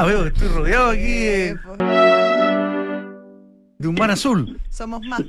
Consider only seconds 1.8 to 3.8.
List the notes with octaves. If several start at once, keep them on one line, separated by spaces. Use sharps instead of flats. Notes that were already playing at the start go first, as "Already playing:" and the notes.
Already playing: F#3 A#3 C#4
E5
G3 B3 D4